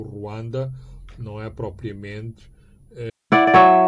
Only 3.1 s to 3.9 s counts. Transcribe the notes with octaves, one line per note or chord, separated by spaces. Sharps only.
E4 D5 F#5
D5
F#3 C#5 E5